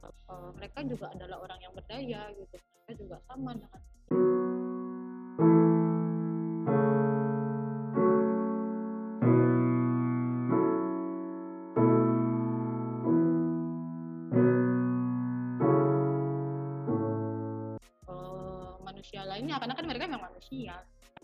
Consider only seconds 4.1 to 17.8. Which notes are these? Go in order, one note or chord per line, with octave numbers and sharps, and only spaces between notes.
F#3 B3 F#4
E3 A3 E4 A4
C#3 A3 C#4
F#3 A3 C#4 F#4
B2 F#3 B3 E4
F#3 C#4 E4 A4
B2 A3 E4 A4
E3 B3 E4
B2 F#3 B3
C#3 F#3 C#4 E4 A4
A2 A3 C#4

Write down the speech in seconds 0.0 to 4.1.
uh, mereka juga adalah orang yang berdaya gitu, mereka juga sama dengan